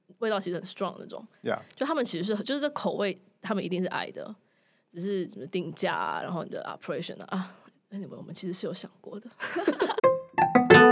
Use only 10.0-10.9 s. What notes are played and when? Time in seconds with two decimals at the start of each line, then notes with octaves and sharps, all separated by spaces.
10.04 C5
10.38 G5 A5
10.55 B3
10.70 F#3 B3 A4